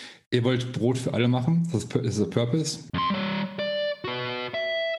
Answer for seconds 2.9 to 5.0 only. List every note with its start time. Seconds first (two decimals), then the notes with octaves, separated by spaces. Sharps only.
2.94 F2 C6
3.10 G3 C#5
3.59 D5
4.04 F#4 B4
4.54 E5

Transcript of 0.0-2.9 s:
ihr wollt Brot für alle machen, das ist der Purpose.